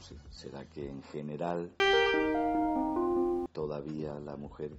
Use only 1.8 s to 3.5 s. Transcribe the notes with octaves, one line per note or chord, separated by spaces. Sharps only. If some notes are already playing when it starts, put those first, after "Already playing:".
Already playing: G4
A#4
D#4
F5
D#4
C4
F4
C4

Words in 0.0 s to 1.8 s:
sé, será que en general